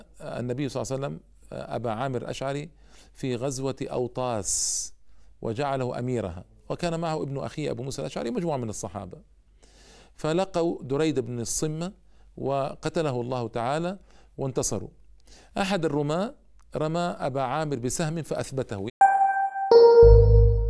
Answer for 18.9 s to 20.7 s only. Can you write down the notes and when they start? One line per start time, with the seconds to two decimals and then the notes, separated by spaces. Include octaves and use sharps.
19.01 G5
19.71 A#4
20.03 G#1